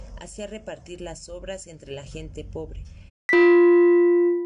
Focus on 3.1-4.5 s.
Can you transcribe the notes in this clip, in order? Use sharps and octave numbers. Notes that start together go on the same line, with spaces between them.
F4 B6